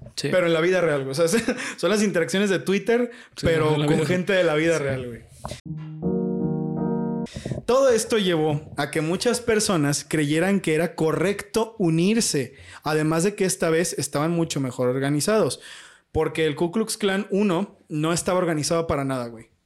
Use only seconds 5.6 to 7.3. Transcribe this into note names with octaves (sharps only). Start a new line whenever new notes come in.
D#3
F#3 A#3 D#4
D#3
F#3 A#3 D#4